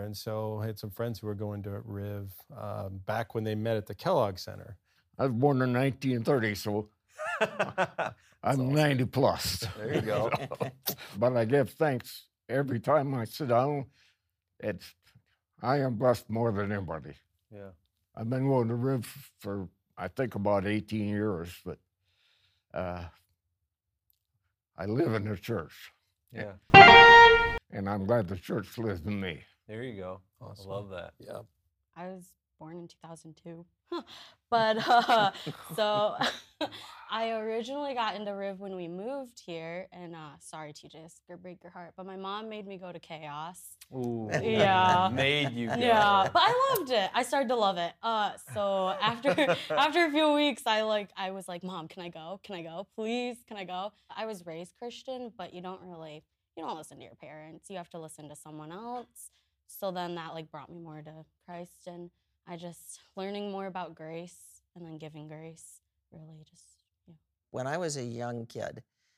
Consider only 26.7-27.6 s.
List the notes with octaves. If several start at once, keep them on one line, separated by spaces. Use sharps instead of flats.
G4
F5
A#4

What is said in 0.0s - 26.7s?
And so I had some friends who were going to Riv um, back when they met at the Kellogg Center. I was born in 1930, so I'm 90 plus. there you go. but I give thanks every time I sit down. It's I am blessed more than anybody. yeah. I've been going to Riv for I think about 18 years, but uh, I live in the church, Yeah.